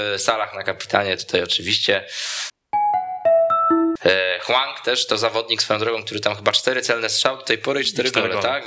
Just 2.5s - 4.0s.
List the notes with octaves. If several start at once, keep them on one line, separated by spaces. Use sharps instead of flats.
G#5
F#5
E5
E6
E4